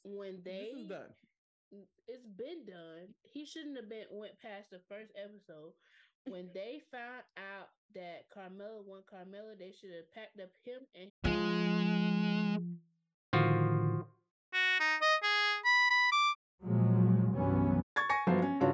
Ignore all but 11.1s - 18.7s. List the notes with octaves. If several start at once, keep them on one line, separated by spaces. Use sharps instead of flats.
F3 G#3
A2 D3 D#3 F3 F4 F#4
F#4
D#4
D#5
G#4
B5
B5
D6
A#2 F3 F#3 G#3
C2 G2 E3 F#3 B3 C#4
C#6 G#6 A6
G#5 C#6 A#6 C#7
G1 F3 F#3 C5
C#4
G2 C#3 F4 F#4 C#5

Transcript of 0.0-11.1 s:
When they this is done. It's been done. He shouldn't have been went past the first episode when they found out that Carmela won Carmela, they should have packed up him and